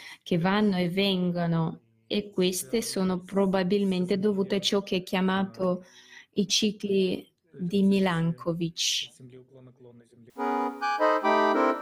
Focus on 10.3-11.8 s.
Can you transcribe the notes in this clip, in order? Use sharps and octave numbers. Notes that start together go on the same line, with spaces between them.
B3 C#4 G#4 A#4 B4
G#5 D6 F#6 G6
D#4 A4 C5 D#5 B5
A3 D#4 G4 G5 B5 D6
C4 D4 E4 A4 A#4